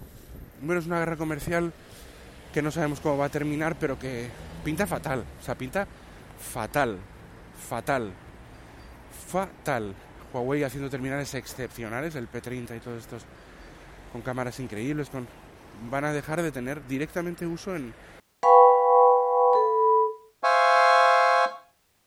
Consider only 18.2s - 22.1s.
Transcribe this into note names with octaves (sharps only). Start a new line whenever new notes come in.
B4 F5 G5 G#5 B5 C#6
A4 B5
C5 E5 F5 G#5 C#6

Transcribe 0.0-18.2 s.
Bueno, es una guerra comercial que no sabemos cómo va a terminar, pero que pinta fatal, o sea, pinta fatal, fatal, fatal. Huawei haciendo terminales excepcionales, el P30 y todos estos con cámaras increíbles, con van a dejar de tener directamente uso en